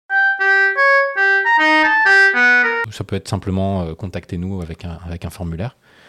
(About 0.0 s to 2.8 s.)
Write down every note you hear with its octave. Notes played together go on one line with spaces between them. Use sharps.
G5
G4
C#5
G4
A#5
D#4
A5
G4
B3
A#4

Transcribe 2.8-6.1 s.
Ça peut être simplement euh, contactez-nous avec un, avec un formulaire.